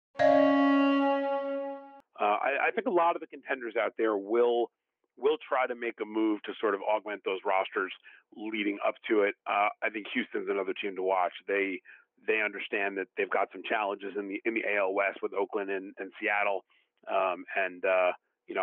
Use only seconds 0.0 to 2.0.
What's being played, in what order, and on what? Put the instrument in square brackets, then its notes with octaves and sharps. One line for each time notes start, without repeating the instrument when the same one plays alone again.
[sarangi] C#4 [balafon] D5 D#5 F5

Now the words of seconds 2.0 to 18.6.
Uh, I, I think a lot of the contenders out there will will try to make a move to sort of augment those rosters leading up to it. Uh, I think Houston's another team to watch. They they understand that they've got some challenges in the in the AL West with Oakland and, and Seattle, um, and uh, you know